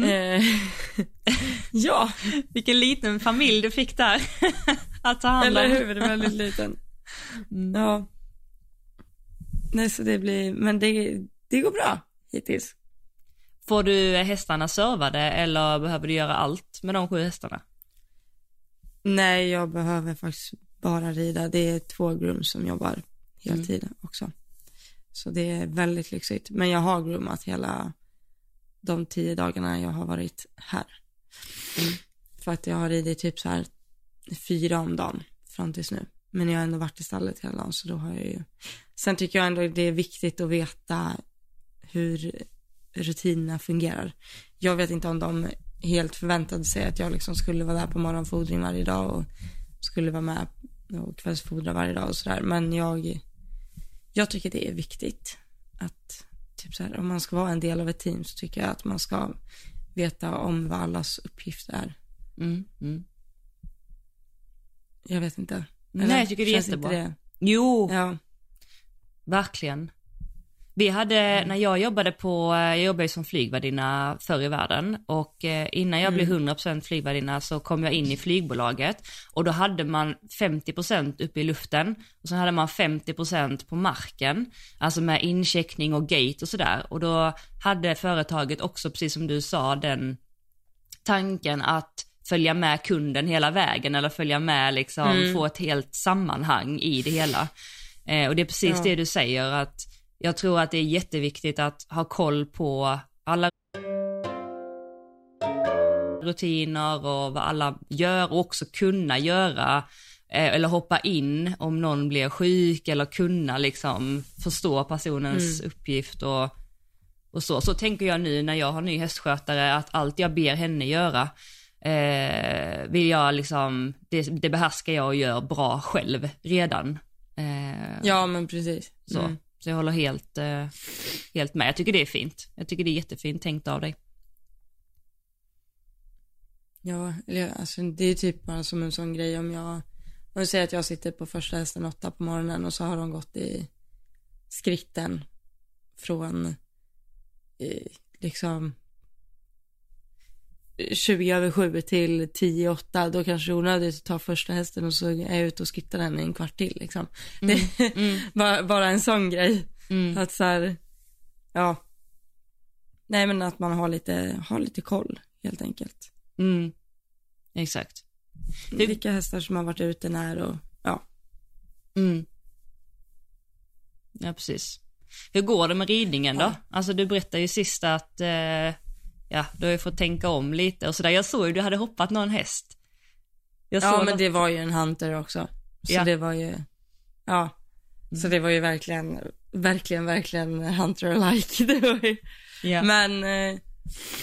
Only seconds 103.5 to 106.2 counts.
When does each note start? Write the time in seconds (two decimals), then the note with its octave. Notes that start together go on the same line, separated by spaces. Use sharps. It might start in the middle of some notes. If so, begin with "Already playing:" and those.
103.74 G3
104.24 C4 F4
105.41 C#3 A#4 E5
105.65 F2 C#4 D5